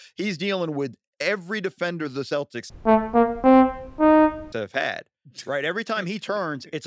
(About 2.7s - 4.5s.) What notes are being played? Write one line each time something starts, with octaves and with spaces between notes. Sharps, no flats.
A3
A#3
C4
D#4